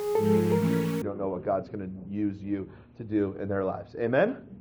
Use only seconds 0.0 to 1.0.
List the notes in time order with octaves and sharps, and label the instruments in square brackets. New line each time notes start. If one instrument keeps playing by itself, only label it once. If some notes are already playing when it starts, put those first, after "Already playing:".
Already playing: [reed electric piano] G#4
[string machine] G#2 F3 G#3 [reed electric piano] A4
[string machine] E3 A3 C#4 [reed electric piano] A#4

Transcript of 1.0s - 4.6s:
don't know what God's going to use you to do in their lives. Amen?